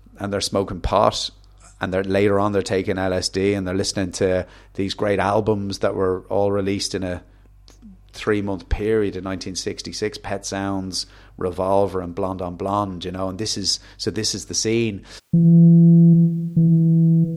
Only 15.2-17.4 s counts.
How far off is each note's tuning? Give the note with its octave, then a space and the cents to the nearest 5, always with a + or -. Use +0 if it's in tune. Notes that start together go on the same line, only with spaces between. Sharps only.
E3 +35
E3 -5